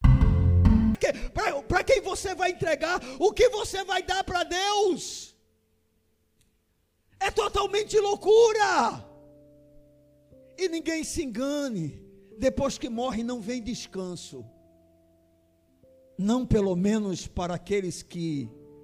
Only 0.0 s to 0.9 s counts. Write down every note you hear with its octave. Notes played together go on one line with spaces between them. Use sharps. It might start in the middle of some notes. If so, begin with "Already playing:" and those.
C3
F2
A3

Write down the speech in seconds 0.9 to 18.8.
que, quem você vai entregar? O que você vai dar para Deus? É totalmente loucura. E ninguém se engane, depois que morre não vem descanso. Não pelo menos para aqueles que